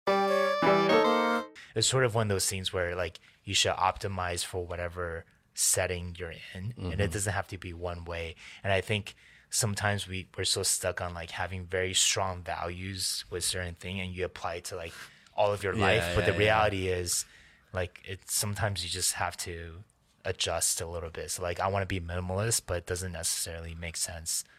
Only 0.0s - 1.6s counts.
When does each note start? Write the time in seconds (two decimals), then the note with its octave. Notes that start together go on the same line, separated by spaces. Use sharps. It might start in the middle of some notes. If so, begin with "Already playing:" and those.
0.07 G3 D5 G5
0.28 C#5
0.62 E3 G3 E4
0.89 A#3 D#4 A4 C#5
1.04 A#3 C5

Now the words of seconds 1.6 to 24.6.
it's sort of one of those things where like you should optimize for whatever setting you're in, and it mm-hmm. doesn't have to be one way. And I think sometimes we we're so stuck on like having very strong values with certain thing, and you apply it to like all of your life. But the yeah. reality is, like, it's sometimes you just have to adjust a little bit. So like, I want to be minimalist, but it doesn't necessarily make sense